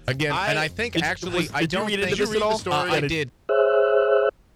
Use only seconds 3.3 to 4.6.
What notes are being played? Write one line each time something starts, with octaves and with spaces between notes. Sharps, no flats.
G#4 C5 C#5 E5 E6 F#6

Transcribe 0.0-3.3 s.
Again, I- and I think Did- actually, was- I did don't read think into this at all? Uh, I did- did.